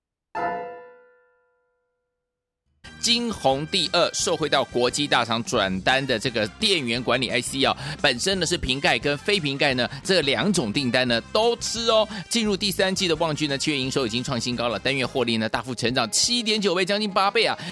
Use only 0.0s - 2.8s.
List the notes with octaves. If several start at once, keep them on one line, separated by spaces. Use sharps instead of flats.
B4 F5 A5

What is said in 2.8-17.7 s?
金红第二，受惠到国际大厂转单的这个电源管理 IC 哦，本身呢是瓶盖跟非瓶盖呢这两种订单呢都吃哦。进入第三季的旺季呢，七月营收已经创新高了，单月获利呢大幅成长七点九倍，将近八倍啊！